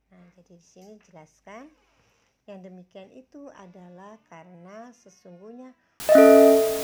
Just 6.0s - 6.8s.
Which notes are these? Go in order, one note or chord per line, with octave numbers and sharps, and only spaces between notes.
C#4 A4 D#5 E5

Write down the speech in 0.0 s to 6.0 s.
Nah, jadi di sini jelaskan yang demikian itu adalah karena sesungguhnya